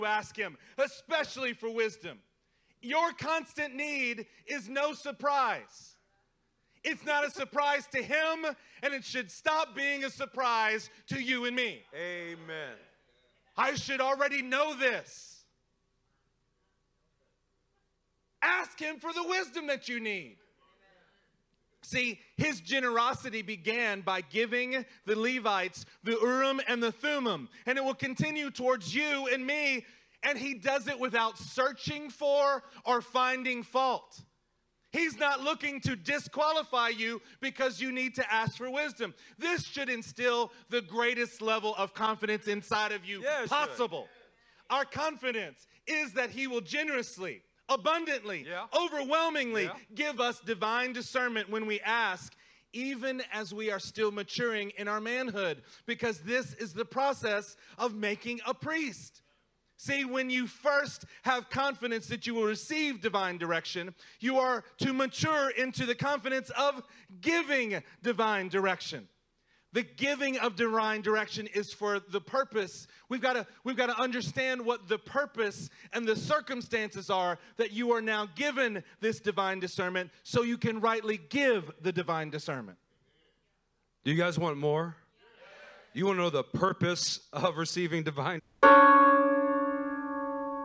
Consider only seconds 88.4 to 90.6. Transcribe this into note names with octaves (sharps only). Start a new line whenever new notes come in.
C#4 D4 C#5